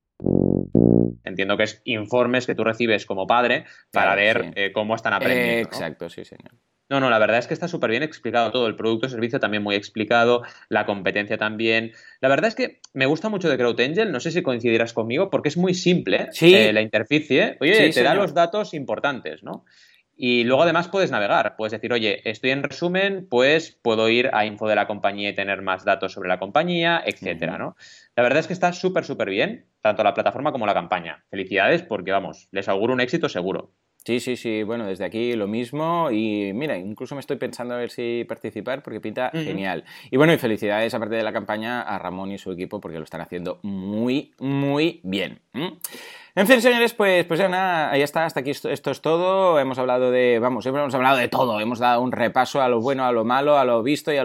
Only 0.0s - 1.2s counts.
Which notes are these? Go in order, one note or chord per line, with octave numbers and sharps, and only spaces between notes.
F#1
A#1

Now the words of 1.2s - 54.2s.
Entiendo que es informes que tú recibes como padre para ver eh, cómo están aprendiendo. exacto, sí, señor. No, no, la verdad es que está súper bien explicado todo. El producto, servicio también muy explicado, la competencia también. La verdad es que me gusta mucho de CrowdAngel, no sé si coincidirás conmigo, porque es muy simple eh, la interficie. Oye, te da los datos importantes, ¿no? Y luego además puedes navegar, puedes decir, oye, estoy en resumen, pues puedo ir a info de la compañía y tener más datos sobre la compañía, etcétera, ¿no? La verdad es que está súper, súper bien, tanto la plataforma como la campaña. Felicidades porque, vamos, les auguro un éxito seguro. Sí, sí, sí, bueno, desde aquí lo mismo y mira, incluso me estoy pensando a ver si participar porque pinta genial. Y bueno, y felicidades aparte de la campaña a Ramón y su equipo porque lo están haciendo muy, muy bien. En fin, señores, pues, pues ya nada, ahí está, hasta aquí esto, esto, es todo. Hemos hablado de, vamos, hemos hablado de todo. Hemos dado un repaso a lo bueno, a lo malo, a lo visto y a